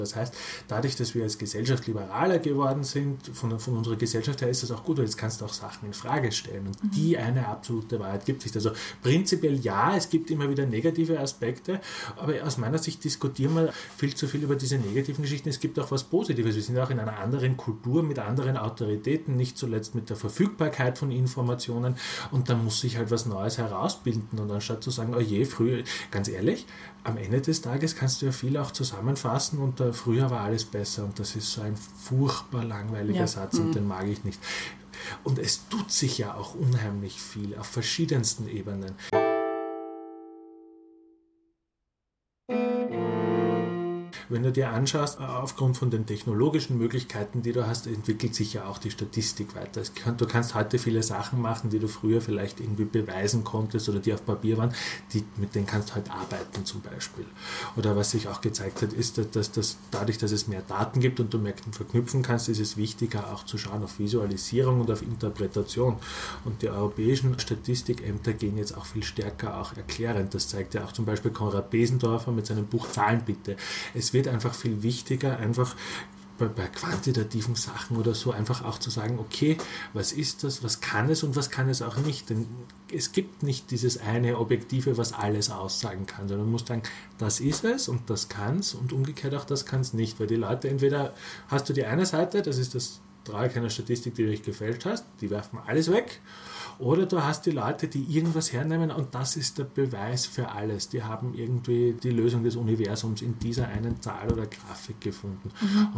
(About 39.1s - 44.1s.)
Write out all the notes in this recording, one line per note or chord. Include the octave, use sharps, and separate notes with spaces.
E4 G4 A4
A3 B3
A2 F3 A3 A#3 F4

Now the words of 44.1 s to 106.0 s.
Wenn du dir anschaust, äh, aufgrund von den technologischen Möglichkeiten, die du hast, entwickelt sich ja auch die Statistik weiter. Du kannst heute viele Sachen machen, die du früher vielleicht irgendwie beweisen konntest oder die auf Papier waren, die, mit denen kannst du heute arbeiten zum Beispiel. Oder was sich auch gezeigt hat, ist, dass, dass dadurch, dass es mehr Daten gibt und du mehr verknüpfen kannst, ist es wichtiger auch zu schauen auf Visualisierung und auf Interpretation. Und die europäischen Statistikämter gehen jetzt auch viel stärker auch erklären erklärend. Das zeigt ja auch zum Beispiel Konrad Besendorfer mit seinem Buch Zahlenbitte. Es wird einfach viel wichtiger, einfach bei, quantitativen Sachen oder so einfach auch zu sagen, okay, was ist das, was kann es und was kann es auch nicht. Denn es gibt nicht dieses eine Objektive, was alles aussagen kann, sondern man muss sagen, das ist es und das kann es und umgekehrt auch das kann es nicht. Weil die Leute, entweder hast du die eine Seite, das ist das Dreieck einer Statistik, die du nicht gefälscht hast, die werfen alles weg oder du hast die Leute, die irgendwas hernehmen und das ist der Beweis für alles. Die haben irgendwie die Lösung des Universums in dieser einen Zahl oder Grafik gefunden. Mhm.